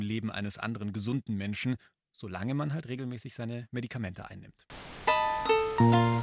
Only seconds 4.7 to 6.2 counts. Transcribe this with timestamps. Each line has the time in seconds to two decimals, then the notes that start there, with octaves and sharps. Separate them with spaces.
5.07 D#5 A5 B5
5.45 A4 D#6
5.78 A#2 A#5
5.92 F4 F5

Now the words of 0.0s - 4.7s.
Leben eines anderen gesunden Menschen solange man halt regelmäßig seine Medikamente einnimmt.